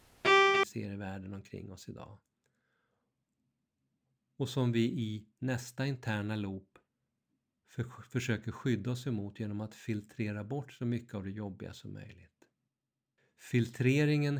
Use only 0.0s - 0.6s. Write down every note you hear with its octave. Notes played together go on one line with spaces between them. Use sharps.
G4